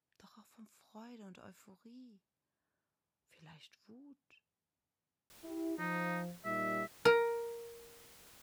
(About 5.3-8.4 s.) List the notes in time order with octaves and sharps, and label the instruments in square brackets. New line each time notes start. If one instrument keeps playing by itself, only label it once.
[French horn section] E4 G4
[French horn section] F3 [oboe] D#4
[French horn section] A#2 G3 D#4 [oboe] E5
[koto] A#4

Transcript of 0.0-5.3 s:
doch auch von Freude und Euphorie vielleicht Wut,